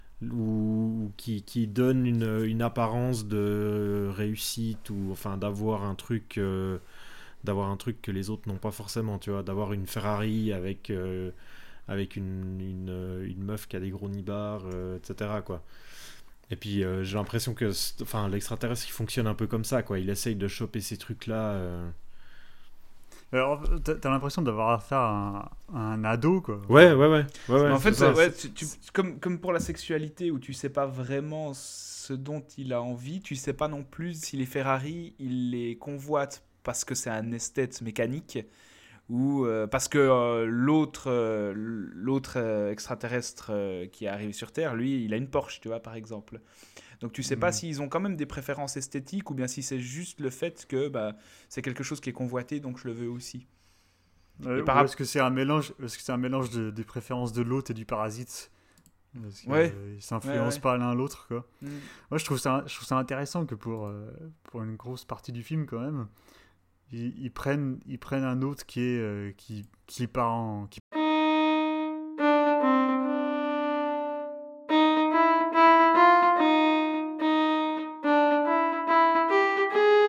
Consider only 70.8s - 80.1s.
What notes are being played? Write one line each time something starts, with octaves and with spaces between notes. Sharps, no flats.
D#4
D4
C4
D4
D#4
E4
E4
F4
D#4
D#4
D4
E4
E4
G4
G#4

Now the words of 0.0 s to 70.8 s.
Ou qui, qui donnent une, une apparence de réussite ou enfin d'avoir un truc. euh, d'avoir un truc que les autres n'ont pas forcément, tu vois, d'avoir une Ferrari avec, avec une, une, une meuf qui a des gros nibards, etc. Quoi. Et puis j'ai l'impression que enfin, l'extraterrestre il fonctionne un peu comme ça, quoi. il essaye de choper ces trucs-là. euh. Alors, t'as l'impression d'avoir affaire à un, à un ado quoi. Ouais, ouais, ouais. ouais, ouais, Mais en fait, c'est ça. ouais, tu- tu- comme, comme pour la sexualité, où tu sais pas vraiment ce dont il a envie, tu sais pas non plus si les Ferrari, il les convoite parce que c'est un esthète mécanique ou euh, parce que euh, l'autre euh, l'autre extraterrestre qui est arrivé sur Terre, lui, il a une Porsche, tu vois, par exemple. Donc tu sais pas Mhm. s'ils ont quand même des préférences esthétiques ou bien si c'est juste le fait que bah, c'est quelque chose qui est convoité, donc je le veux aussi. Et par est-ce que c'est un mélange, est-ce que c'est un mélange de- des préférences de l'hôte et du parasite? Parce que, Ouais. euh, s'influencent Ouais, ouais. pas l'un l'autre quoi. Mm. Moi, je trouve ça, je trouve ça intéressant que pour, euh, pour une grosse partie du film, quand même, ils, ils prennent, ils prennent un autre qui, est, euh, qui, qui, part en, qui